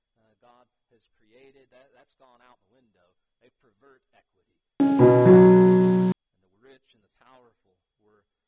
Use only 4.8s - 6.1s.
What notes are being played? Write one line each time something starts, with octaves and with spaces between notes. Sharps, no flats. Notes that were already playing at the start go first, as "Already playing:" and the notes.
Already playing: C#4
B2
F#3